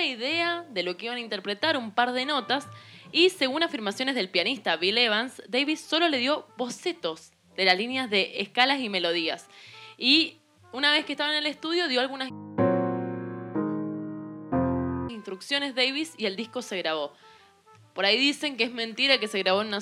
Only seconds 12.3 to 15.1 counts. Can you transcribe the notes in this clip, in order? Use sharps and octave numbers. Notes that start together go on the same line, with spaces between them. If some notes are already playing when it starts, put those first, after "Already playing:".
Already playing: G#2 D#3
A#2 F#3 C4 F#4 C#5
D#3 G#3 D#4 A#4
F2 C3 F3 C4 F4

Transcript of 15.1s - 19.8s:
instrucciones Davis y el disco se grabó. Por ahí dicen que es mentira que se grabó en una